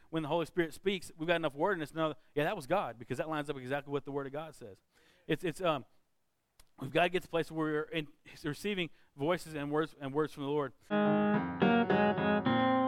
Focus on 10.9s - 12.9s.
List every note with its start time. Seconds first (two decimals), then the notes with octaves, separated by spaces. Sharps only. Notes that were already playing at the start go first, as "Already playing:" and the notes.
Already playing: D#3 G#3
11.05 D#3
11.34 F2
11.62 F#3 A#3
11.90 F#3 G#3
12.18 F2 G#3
12.46 A#2 C4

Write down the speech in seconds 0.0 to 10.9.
when the Holy Spirit speaks. We've got enough word in us to know, yeah, that was God, because that lines up exactly what the Word of God says. It's it's um, we've got to get to the place where we're in, receiving voices and words and words from the Lord.